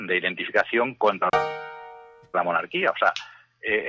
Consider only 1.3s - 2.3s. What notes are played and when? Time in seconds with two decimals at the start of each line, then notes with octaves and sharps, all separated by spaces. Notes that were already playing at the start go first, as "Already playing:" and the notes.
1.33 A#4 D#5 F#5 G5 D6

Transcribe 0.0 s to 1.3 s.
de identificación contra